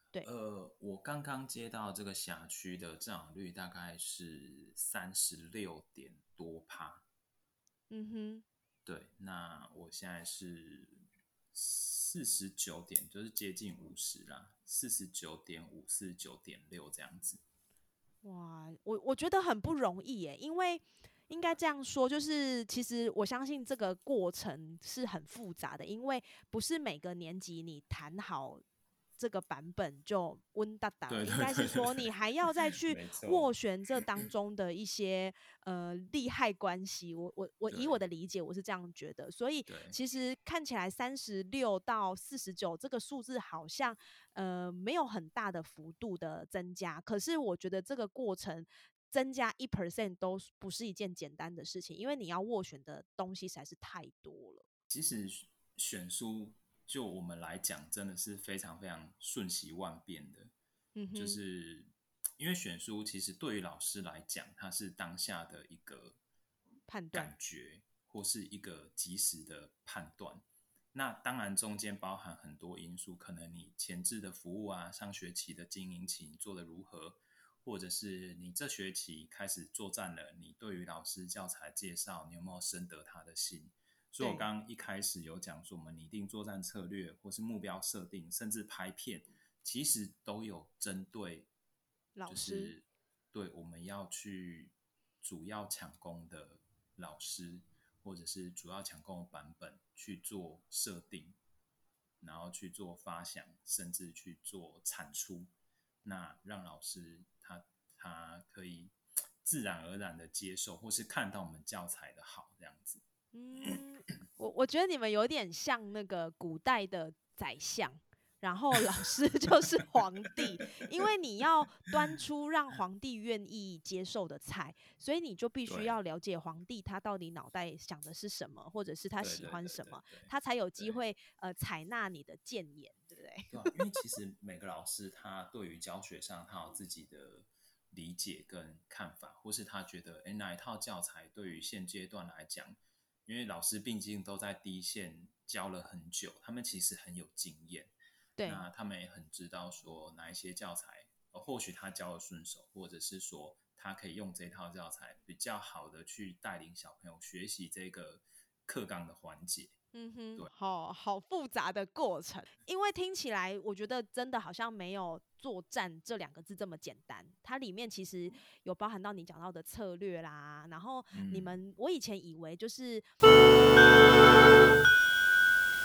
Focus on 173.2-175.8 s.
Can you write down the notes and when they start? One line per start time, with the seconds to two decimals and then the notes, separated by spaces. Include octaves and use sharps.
173.24 D2 B2 A4 F#7
173.77 F#6 G6
174.85 F#6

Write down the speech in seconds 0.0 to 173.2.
对，呃，我刚刚接到这个辖区的占有率大概是三十六点多趴。嗯哼。对，那我现在是四十九点，就是接近五十啦，四十九点五，四十九点六这样子。哇，我我觉得很不容易耶，因为。应该这样说，就是其实我相信这个过程是很复杂的，因为不是每个年级你谈好这个版本就温哒哒，应该是说你还要再去斡旋这当中的一些呃利害关系。我我我以我的理解，我是这样觉得。所以其实看起来三十六到四十九这个数字好像呃没有很大的幅度的增加，可是我觉得这个过程。增加一 percent 都不是一件简单的事情，因为你要斡旋的东西实在是太多了。即使选书就我们来讲，真的是非常非常瞬息万变的。嗯，就是因为选书其实对于老师来讲，它是当下的一个判断感觉，或是一个及时的判断。那当然中间包含很多因素，可能你前置的服务啊，上学期的经营期做的如何。或者是你这学期开始作战了，你对于老师教材介绍，你有没有深得他的心？所以我刚刚一开始有讲说，我们拟定作战策略，或是目标设定，甚至拍片，其实都有针对老师，对我们要去主要抢攻的老师，或者是主要抢攻的版本去做设定，然后去做发想，甚至去做产出，那让老师他。他可以自然而然的接受，或是看到我们教材的好这样子。嗯，我我觉得你们有点像那个古代的宰相，然后老师 就是皇帝，因为你要端出让皇帝愿意接受的菜，所以你就必须要了解皇帝他到底脑袋想的是什么，或者是他喜欢什么，他才有机会呃采纳你的谏言，对不对？对，因为其实每个老师他对于教学上他有自己的。理解跟看法，或是他觉得，哎，哪一套教材对于现阶段来讲，因为老师毕竟都在第一线教了很久，他们其实很有经验，对，那他们也很知道说哪一些教材，呃，或许他教的顺手，或者是说他可以用这套教材比较好的去带领小朋友学习这个课纲的环节。嗯哼，好好复杂的过程，因为听起来我觉得真的好像没有“作战”这两个字这么简单，它里面其实有包含到你讲到的策略啦，然后你们我以前以为就是。